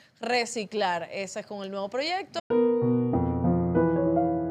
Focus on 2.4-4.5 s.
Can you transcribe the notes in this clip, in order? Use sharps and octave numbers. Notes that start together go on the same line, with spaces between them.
B3 A#4
B2
F2
F3
E3 B4
C#5
E4
F5